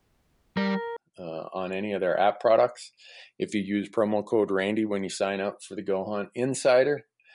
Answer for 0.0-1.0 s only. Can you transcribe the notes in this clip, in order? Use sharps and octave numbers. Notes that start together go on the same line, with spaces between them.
G3 A#4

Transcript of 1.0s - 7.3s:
uh, on any of their app products. If you use promo code Randy when you sign up for the Go Hunt Insider,